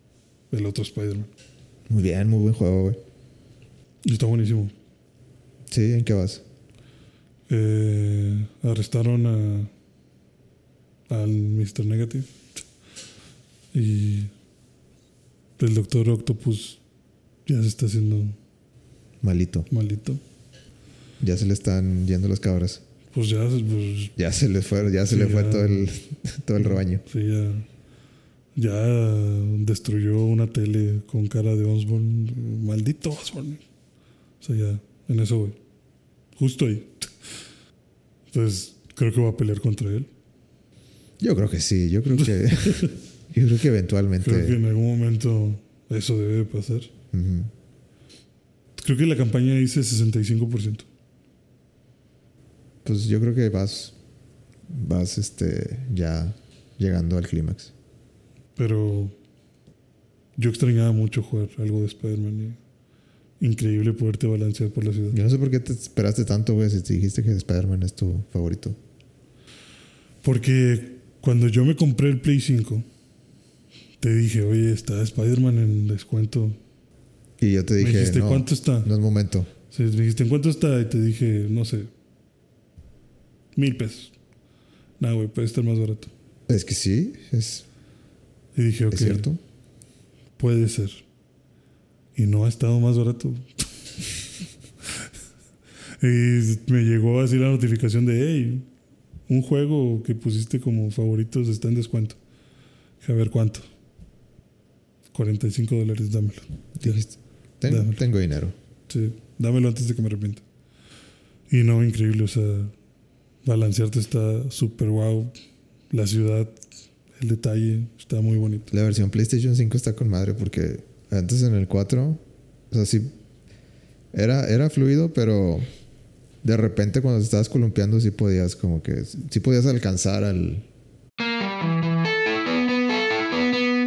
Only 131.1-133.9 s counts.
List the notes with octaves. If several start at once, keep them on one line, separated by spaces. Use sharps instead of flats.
A#3
G3
E3
E3
A4
E4
B3
B3
A4
E4
B3
B3